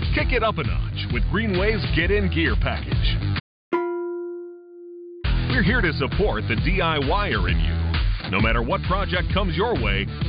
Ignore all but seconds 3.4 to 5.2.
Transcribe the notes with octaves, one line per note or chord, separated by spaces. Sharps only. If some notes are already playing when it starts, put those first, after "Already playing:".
F4 B5